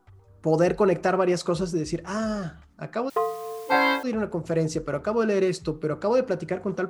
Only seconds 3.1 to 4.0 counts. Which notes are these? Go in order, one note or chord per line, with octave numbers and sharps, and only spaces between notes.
A4 F5 C6
C#4 E4 C5 D5 F#5 A5